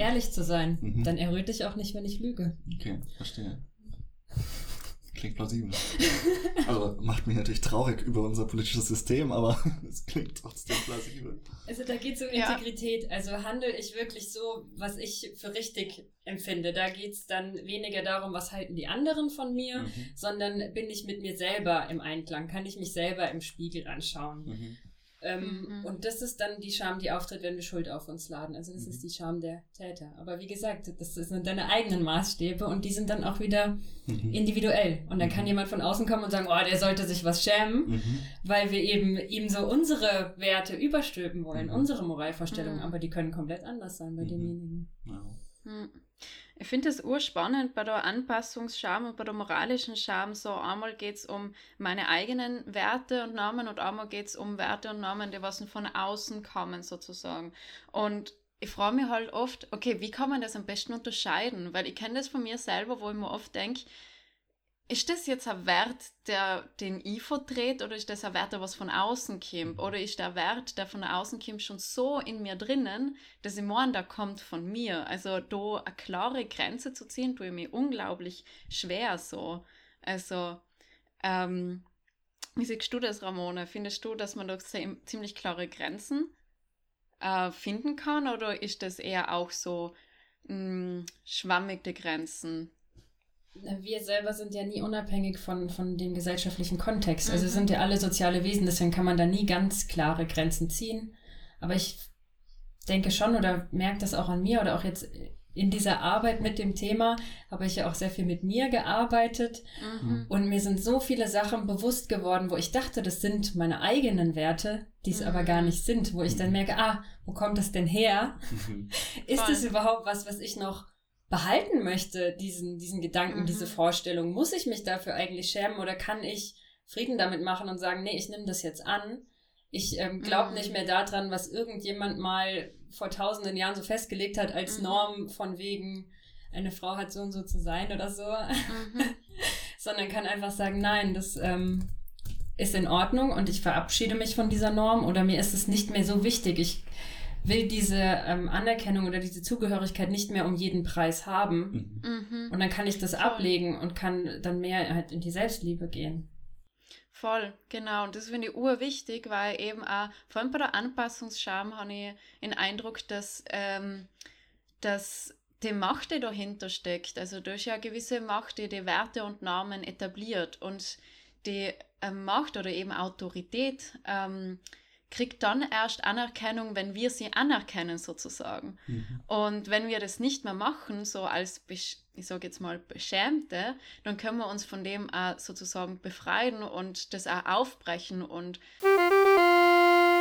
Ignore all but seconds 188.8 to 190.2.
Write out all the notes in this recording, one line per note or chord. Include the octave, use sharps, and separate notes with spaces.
G4
F4
G4
G4
F4